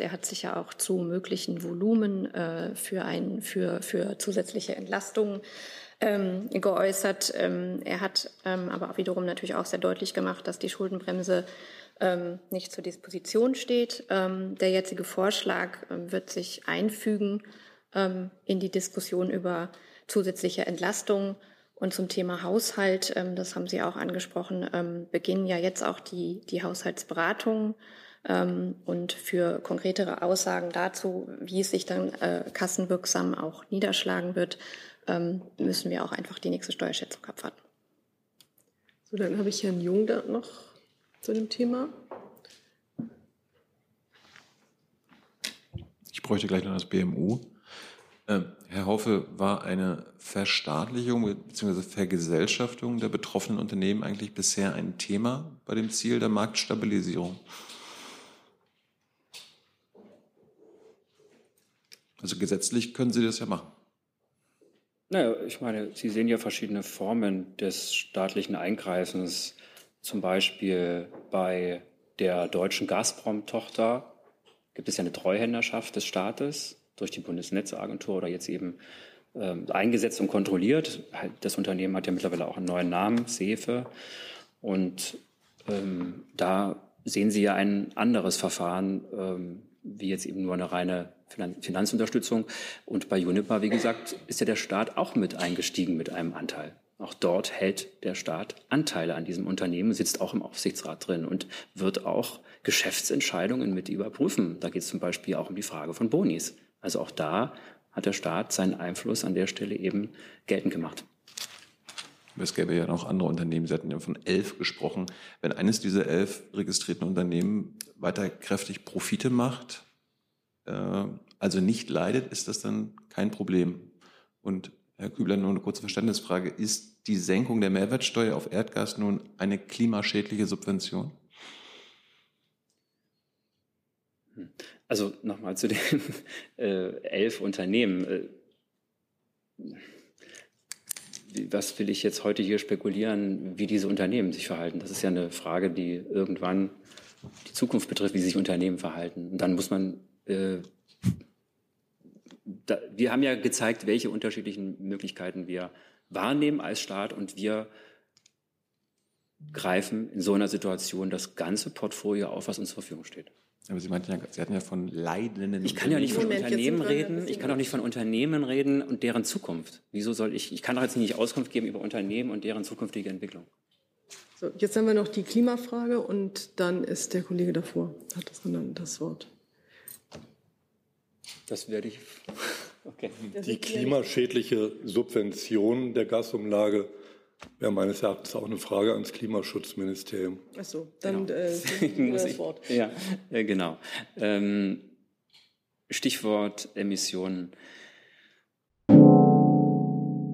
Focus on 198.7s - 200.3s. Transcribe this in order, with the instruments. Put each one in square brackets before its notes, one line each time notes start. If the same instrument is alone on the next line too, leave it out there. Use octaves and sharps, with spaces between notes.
[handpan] D3 F3 G#3 B3 C4 D4